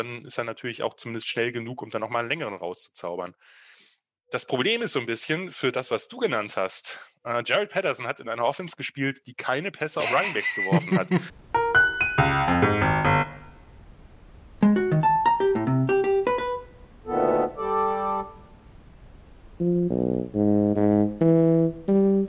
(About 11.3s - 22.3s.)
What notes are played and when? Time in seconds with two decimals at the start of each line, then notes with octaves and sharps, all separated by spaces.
11.54 A#4
11.75 F#6
12.01 D#7
12.18 C#2
12.48 F2
12.62 G#2
12.81 G#1
13.05 G1
14.63 G#3
14.76 F#4
14.91 D#3
15.03 A5
15.26 A#5
15.40 G4
15.55 A2
15.67 C3
15.89 G4
16.04 G4
16.27 B4
16.38 B4
17.06 D2 A#2 D#3 B3 A4
17.57 G3 A4 D5
19.60 F3
19.90 B1
20.34 G#2
20.75 G#2
21.21 E3
21.88 G3